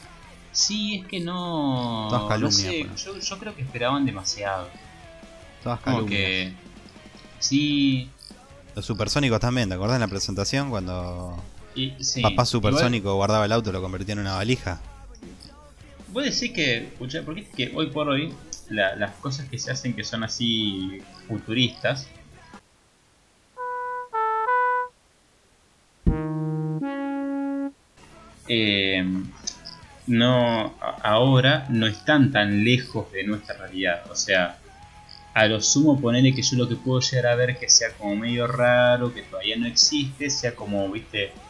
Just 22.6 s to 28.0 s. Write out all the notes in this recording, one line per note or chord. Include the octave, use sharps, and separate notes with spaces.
B4
A4
B4
D#3 D#4 E4
C#4